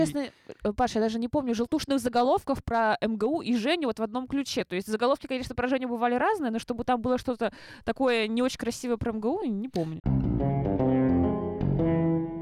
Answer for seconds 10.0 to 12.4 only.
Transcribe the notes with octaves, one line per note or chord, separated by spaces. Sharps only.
C2
A#1
C#3
G2
C3
F2
G#3
F#1
E3